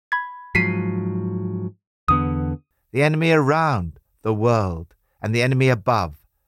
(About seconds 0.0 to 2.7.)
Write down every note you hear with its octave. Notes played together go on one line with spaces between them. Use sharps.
B5 G#6
G#2 F3 F#3 B6 C7 D#7
E2 D3 B3 D#6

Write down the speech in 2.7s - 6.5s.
the enemy around, the world, and the enemy above,